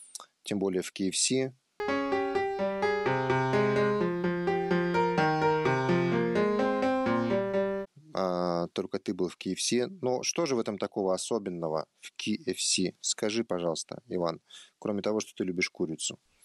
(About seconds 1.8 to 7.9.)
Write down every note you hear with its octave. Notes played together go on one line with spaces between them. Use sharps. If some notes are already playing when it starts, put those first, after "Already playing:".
Already playing: G#4
C#4
G4
G4
G3
G#4
C3
C3
G#3
G#3
F3
F3
G4
F3
A#4
D#3
A#4
C3
F3
A#3
G#3
C4
C4
A#2
G3
G3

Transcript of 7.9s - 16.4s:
А, только ты был в KFC. Но что же в этом такого особенного в KFC? Скажи, пожалуйста, Иван. Кроме того, что ты любишь курицу.